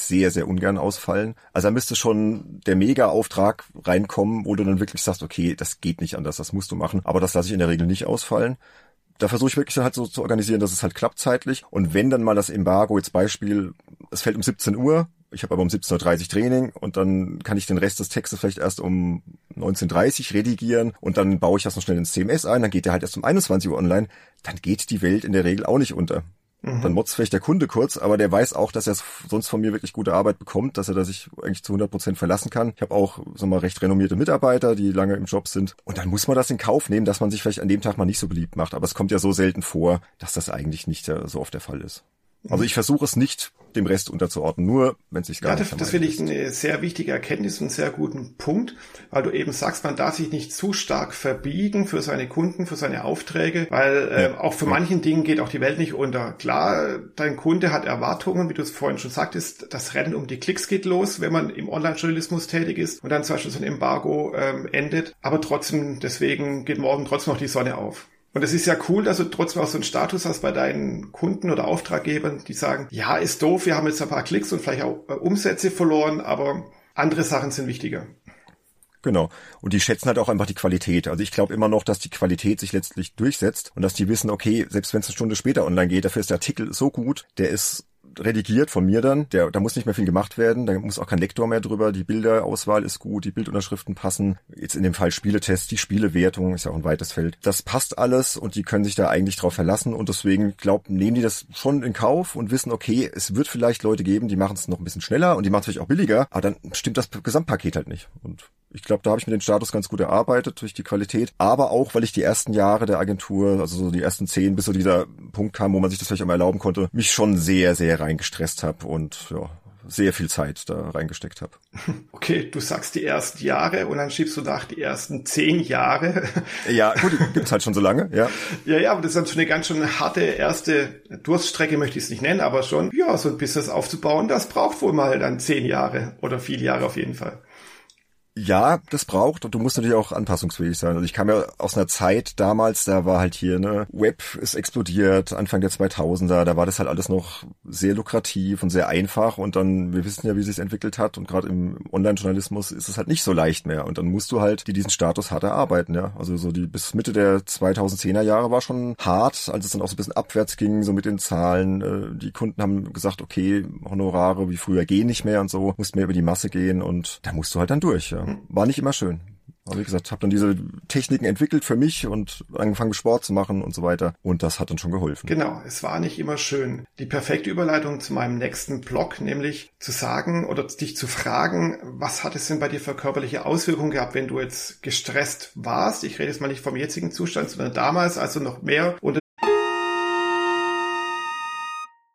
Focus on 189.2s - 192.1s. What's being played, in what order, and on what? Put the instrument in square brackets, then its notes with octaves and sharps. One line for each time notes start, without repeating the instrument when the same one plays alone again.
[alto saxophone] F4 [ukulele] G#4 A5 [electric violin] A#5 [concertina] D#6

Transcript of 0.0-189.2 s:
sehr, sehr ungern ausfallen. Also da müsste schon der Mega-Auftrag reinkommen, wo du dann wirklich sagst, okay, das geht nicht anders, das musst du machen. Aber das lasse ich in der Regel nicht ausfallen da versuche ich wirklich halt so zu organisieren, dass es halt klappt zeitlich. Und wenn dann mal das Embargo, jetzt Beispiel, es fällt um 17 Uhr, ich habe aber um 17.30 Uhr Training und dann kann ich den Rest des Textes vielleicht erst um 19.30 redigieren und dann baue ich das noch schnell ins CMS ein, dann geht der halt erst um 21 Uhr online, dann geht die Welt in der Regel auch nicht unter. Mhm. Dann motzt vielleicht der Kunde kurz, aber der weiß auch, dass er sonst von mir wirklich gute Arbeit bekommt, dass er da sich eigentlich zu 100 Prozent verlassen kann. Ich habe auch so mal recht renommierte Mitarbeiter, die lange im Job sind. Und dann muss man das in Kauf nehmen, dass man sich vielleicht an dem Tag mal nicht so beliebt macht. Aber es kommt ja so selten vor, dass das eigentlich nicht äh, so oft der Fall ist. Also ich versuche es nicht dem Rest unterzuordnen, nur wenn es sich gar ja, nicht das, das finde ich eine sehr wichtige Erkenntnis und einen sehr guten Punkt, weil du eben sagst, man darf sich nicht zu stark verbiegen für seine Kunden, für seine Aufträge, weil äh, ja. auch für ja. manchen Dingen geht auch die Welt nicht unter. Klar, dein Kunde hat Erwartungen, wie du es vorhin schon sagtest, das Rennen um die Klicks geht los, wenn man im Online-Journalismus tätig ist und dann zum Beispiel so ein Embargo ähm, endet, aber trotzdem, deswegen geht morgen trotzdem noch die Sonne auf. Und es ist ja cool, dass du trotzdem auch so einen Status hast bei deinen Kunden oder Auftraggebern, die sagen, ja, ist doof, wir haben jetzt ein paar Klicks und vielleicht auch äh, Umsätze verloren, aber andere Sachen sind wichtiger. Genau. Und die schätzen halt auch einfach die Qualität. Also ich glaube immer noch, dass die Qualität sich letztlich durchsetzt und dass die wissen, okay, selbst wenn es eine Stunde später online geht, dafür ist der Artikel so gut, der ist redigiert von mir dann. Der, da muss nicht mehr viel gemacht werden. Da muss auch kein Lektor mehr drüber. Die Bilderauswahl ist gut, die Bildunterschriften passen. Jetzt in dem Fall Spieletest, die Spielewertung ist ja auch ein weites Feld. Das passt alles und die können sich da eigentlich drauf verlassen und deswegen glaub, nehmen die das schon in Kauf und wissen, okay, es wird vielleicht Leute geben, die machen es noch ein bisschen schneller und die machen es vielleicht auch billiger, aber dann stimmt das Gesamtpaket halt nicht. Und ich glaube, da habe ich mir den Status ganz gut erarbeitet durch die Qualität, aber auch, weil ich die ersten Jahre der Agentur, also so die ersten zehn, bis so dieser Punkt kam, wo man sich das vielleicht auch mal erlauben konnte, mich schon sehr, sehr reingestresst habe und ja, sehr viel Zeit da reingesteckt habe. Okay, du sagst die ersten Jahre und dann schiebst du nach die ersten zehn Jahre. Ja, gut, gibt's halt schon so lange, ja. Ja, ja, aber das ist dann schon eine ganz schön harte erste Durststrecke, möchte ich es nicht nennen, aber schon, ja, so ein Business aufzubauen, das braucht wohl mal dann zehn Jahre oder viele Jahre auf jeden Fall. Ja, das braucht und du musst natürlich auch anpassungsfähig sein. Also ich kam ja aus einer Zeit damals, da war halt hier, ne, Web ist explodiert, Anfang der 2000er, da war das halt alles noch sehr lukrativ und sehr einfach und dann, wir wissen ja, wie sich entwickelt hat und gerade im Online-Journalismus ist es halt nicht so leicht mehr und dann musst du halt die diesen Status hart erarbeiten, ja. Also so die bis Mitte der 2010er Jahre war schon hart, als es dann auch so ein bisschen abwärts ging, so mit den Zahlen. Äh, die Kunden haben gesagt, okay, Honorare wie früher gehen nicht mehr und so, musst mehr über die Masse gehen und da musst du halt dann durch, ja. War nicht immer schön. Aber wie gesagt, habe dann diese Techniken entwickelt für mich und angefangen Sport zu machen und so weiter. Und das hat dann schon geholfen. Genau, es war nicht immer schön. Die perfekte Überleitung zu meinem nächsten Blog, nämlich zu sagen oder dich zu fragen, was hat es denn bei dir für körperliche Auswirkungen gehabt, wenn du jetzt gestresst warst? Ich rede jetzt mal nicht vom jetzigen Zustand, sondern damals, als du noch mehr unter